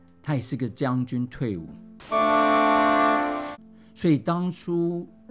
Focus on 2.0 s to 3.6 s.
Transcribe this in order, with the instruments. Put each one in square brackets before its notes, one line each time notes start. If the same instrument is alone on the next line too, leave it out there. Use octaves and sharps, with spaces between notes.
[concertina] A3 C#6 D6 [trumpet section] C4 D4 F4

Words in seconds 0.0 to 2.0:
他也是个将军退伍，